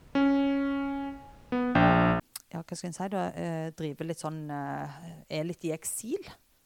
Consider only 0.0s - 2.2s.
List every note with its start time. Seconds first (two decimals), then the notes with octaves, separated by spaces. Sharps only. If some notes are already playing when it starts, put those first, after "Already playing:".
0.15 C#4
1.52 B3
1.75 A#1 D4 G5 G6